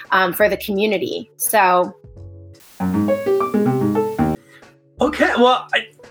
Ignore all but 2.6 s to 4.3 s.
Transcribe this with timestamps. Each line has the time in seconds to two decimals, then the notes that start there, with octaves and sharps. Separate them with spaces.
2.80 F#2
2.94 G#2
3.08 C#5
3.26 G4
3.40 D6
3.54 G#3
3.66 C3
3.81 G#2
3.95 A4
4.19 D#2